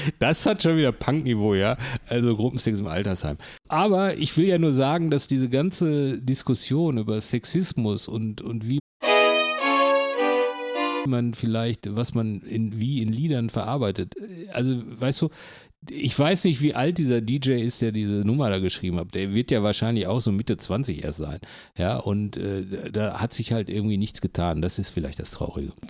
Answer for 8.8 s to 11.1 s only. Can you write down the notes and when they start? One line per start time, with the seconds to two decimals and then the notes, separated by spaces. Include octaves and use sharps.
9.04 B3 E4 G#4 D#5
9.61 C#4 F4 A4 C#5
10.18 B3 D4 G4 B4
10.75 D4 F4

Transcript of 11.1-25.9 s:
man vielleicht, was man in, wie in Liedern verarbeitet, also weißt du, ich weiß nicht, wie alt dieser DJ ist, der diese Nummer da geschrieben hat. Der wird ja wahrscheinlich auch so Mitte 20 erst sein. Ja, und äh, da hat sich halt irgendwie nichts getan. Das ist vielleicht das Traurige.